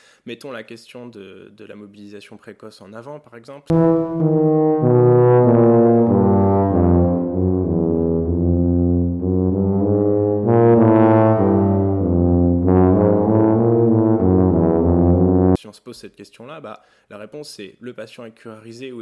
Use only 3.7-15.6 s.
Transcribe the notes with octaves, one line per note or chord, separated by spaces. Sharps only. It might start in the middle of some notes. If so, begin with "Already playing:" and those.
Already playing: E3
D#3
B2
A#2
G2
F2
F#2
E2
F2
F#2
G2
G#2
A#2
A2
G2
F2
F#2
G#2
A2
A#2
A2
F#2
E2
F2
F#2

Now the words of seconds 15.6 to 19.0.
Si on se pose cette question-là, bah la réponse c'est le patient est curarisé ou